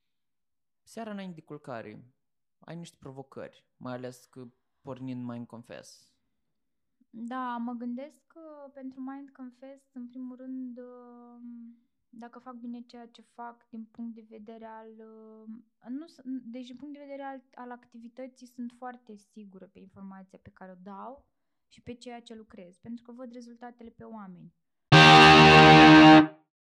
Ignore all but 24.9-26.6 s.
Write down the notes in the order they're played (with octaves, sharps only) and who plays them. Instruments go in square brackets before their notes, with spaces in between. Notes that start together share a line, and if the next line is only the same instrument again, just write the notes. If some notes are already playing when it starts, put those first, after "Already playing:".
[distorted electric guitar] D#3 G4